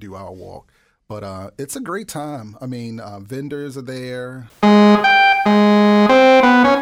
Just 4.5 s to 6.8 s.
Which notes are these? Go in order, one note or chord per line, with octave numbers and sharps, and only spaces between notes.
G#3
G5
G#3
C4
B3
C#4